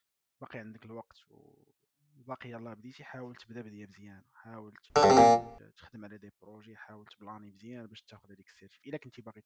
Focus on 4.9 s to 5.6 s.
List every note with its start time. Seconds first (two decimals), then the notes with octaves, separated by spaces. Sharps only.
4.96 D3
5.03 G2
5.10 C3
5.17 A#2